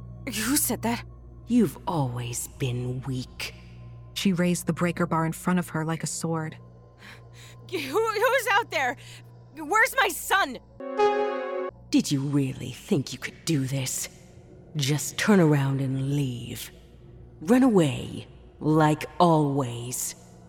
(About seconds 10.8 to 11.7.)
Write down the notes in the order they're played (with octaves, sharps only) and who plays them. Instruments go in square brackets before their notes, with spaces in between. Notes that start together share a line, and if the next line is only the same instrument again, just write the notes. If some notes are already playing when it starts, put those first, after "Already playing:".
Already playing: [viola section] C4 F#4 C#5
[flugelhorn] G#4